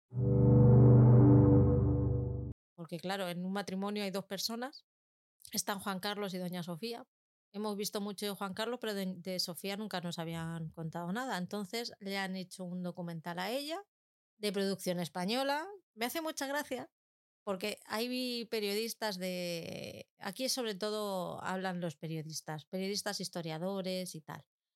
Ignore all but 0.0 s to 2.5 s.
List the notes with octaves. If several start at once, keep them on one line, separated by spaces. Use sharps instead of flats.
D2 G2 B2